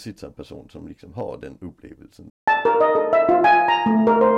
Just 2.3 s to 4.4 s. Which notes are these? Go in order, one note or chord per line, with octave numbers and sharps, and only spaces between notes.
A5
A#4
D#5
A4
E5
F4
G#5
A#5
A3
A#4
C5